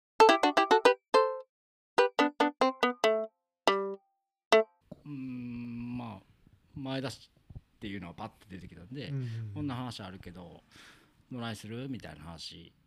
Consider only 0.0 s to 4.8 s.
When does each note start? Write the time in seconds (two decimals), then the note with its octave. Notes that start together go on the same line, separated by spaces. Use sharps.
0.20 A4
0.29 E4 G4
0.43 D4 F#4
0.57 E4 G4
0.71 F#4 A4
0.85 G4 B4
1.14 A4 C5
1.98 G4 B4
2.19 B3 D4
2.40 B3 D4
2.61 C4
2.83 B3
3.04 A3
3.67 G3
4.52 A3